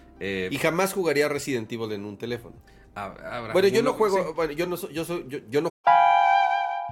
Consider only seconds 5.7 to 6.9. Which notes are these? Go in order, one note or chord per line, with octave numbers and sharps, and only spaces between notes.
F5 G5 G#5 B5